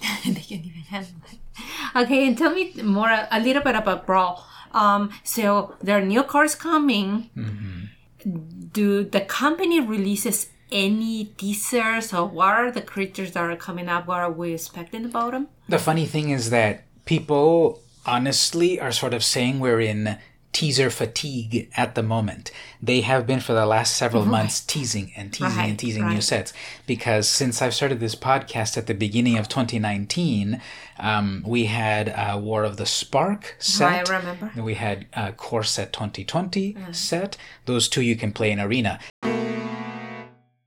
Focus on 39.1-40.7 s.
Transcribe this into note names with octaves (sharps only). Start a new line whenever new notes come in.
B2 A3 A#3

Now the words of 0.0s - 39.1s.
they can't even handle it. Okay, and tell me more a little bit about Brawl. Um, so there are new cards coming. Do the company releases any teasers or what are the creatures that are coming up? What are we expecting about them? The funny thing is that people honestly are sort of saying we're in teaser fatigue at the moment. They have been for the last several months teasing and teasing Right, and teasing new sets because since I've started this podcast at the beginning of 2019, um, we had uh, War of the Spark set. I remember. We had uh, Core Set 2020 set. Those two you can play in Arena.